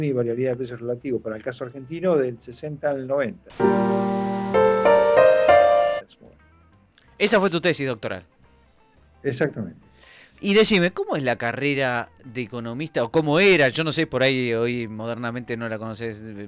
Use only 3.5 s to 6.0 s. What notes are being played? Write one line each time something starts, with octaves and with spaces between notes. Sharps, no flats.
A#2 G3 G4 A#4
A4 C5
A#4 D5
C5 D#5
D5 F5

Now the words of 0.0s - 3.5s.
y variabilidad de precios relativos para el caso argentino del 60 al 90.